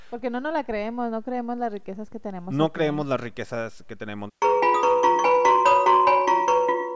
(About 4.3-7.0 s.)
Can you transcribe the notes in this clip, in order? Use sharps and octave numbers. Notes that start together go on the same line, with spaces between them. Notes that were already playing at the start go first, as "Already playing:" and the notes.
G#4 B4 A#5 C#6
F4 G#5 B5
D#6
B4 A#5 C#6
F4 A#5 C#6
C#6
B4 G#5 B5
F#4 A#5 C#6
C#5 B5 D#6
F#4 A#5 C#6
C#5 G#5 B5
F4 A#5 C#6
B4 A#5 C#6
F4